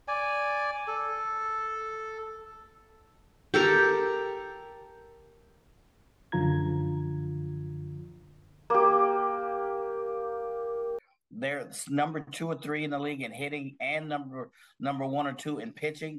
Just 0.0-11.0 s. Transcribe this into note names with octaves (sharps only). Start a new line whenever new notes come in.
D5 G#5
A4
G4 A4 A#4
F#2 D3 F3 F4 A#5 G#6
A#3 G4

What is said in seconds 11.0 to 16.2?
They're number two or three in the league in hitting and number number one or two in pitching.